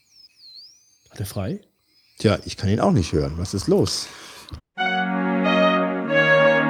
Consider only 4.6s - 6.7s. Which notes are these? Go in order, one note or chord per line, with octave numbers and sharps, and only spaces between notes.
F#3 A#3 C#4 F#5
D#5
D#3 A#3 C#4 C#5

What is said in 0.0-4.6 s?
Hat er frei? Tja, ich kann ihn auch nicht hören. Was ist los?